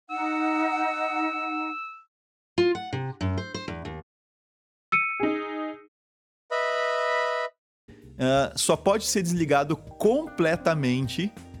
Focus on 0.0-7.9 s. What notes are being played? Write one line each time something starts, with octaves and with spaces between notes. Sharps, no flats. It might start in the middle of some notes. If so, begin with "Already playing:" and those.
D#4 F#5 E6
F4
F#5
C3
F#2
C5
C5
E2
D#2
E6 C#7 D#7
D#4 G#4
B4 D#5 E5 B5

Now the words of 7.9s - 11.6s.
ah, só pode ser desligado completamente